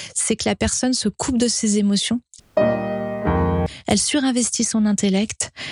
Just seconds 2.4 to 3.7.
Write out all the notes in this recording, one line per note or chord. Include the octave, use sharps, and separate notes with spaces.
A#2 G3 D#5
F2 D#3 G#3